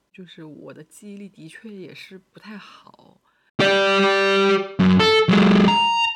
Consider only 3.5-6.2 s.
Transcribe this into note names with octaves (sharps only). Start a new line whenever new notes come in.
G4 D5
F#2
A4
F#3 G#3
A#5